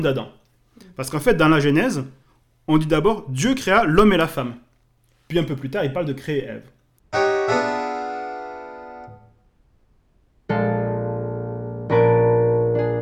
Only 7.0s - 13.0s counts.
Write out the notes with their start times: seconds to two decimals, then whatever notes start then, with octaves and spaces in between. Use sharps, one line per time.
7.13 D#4 F#4 G4 C#5
7.48 B3 D4 F4 G#4 E5
10.49 A#1 G#3 A4 F5
11.89 A#1 C#4 A#4 B4 A5 D7
12.75 D4 G#4